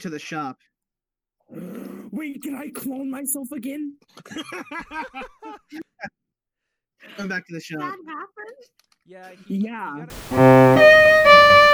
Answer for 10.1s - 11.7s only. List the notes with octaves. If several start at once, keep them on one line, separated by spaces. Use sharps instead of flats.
C3
D#5
D5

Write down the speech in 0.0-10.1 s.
to the shop. Wait, can I clone myself again? Going back to the shop. That happened. Yeah, he, Yeah. he got